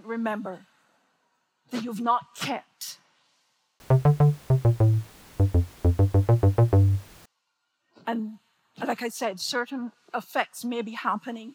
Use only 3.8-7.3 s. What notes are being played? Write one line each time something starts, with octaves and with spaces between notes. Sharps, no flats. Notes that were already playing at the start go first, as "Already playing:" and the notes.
C3
D3
D3
C3
A#2
A2
G2
F2
F2
G2
G2
A#2
G2
A#2
G2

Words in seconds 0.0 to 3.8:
remember, that you've not kept.